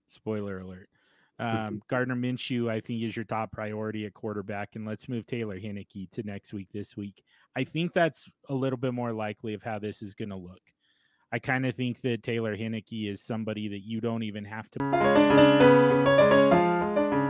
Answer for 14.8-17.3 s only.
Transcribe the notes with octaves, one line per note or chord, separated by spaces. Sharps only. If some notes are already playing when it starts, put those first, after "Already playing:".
Already playing: C#3
F4 F5
G#3 C#5
D4 D5
C#3
D4 D5
C#3 B3 B4
C#3
C#5
G#3 D5
C#4 C#5
F3 F4 F5
G#3
D4 D5
C#3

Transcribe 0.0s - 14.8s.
Spoiler alert. Um, Gardner Minshew, I think, is your top priority at quarterback, and let's move Taylor Heinicke to next week. This week, I think that's a little bit more likely of how this is going to look. I kind of think that Taylor Heinicke is somebody that you don't even have to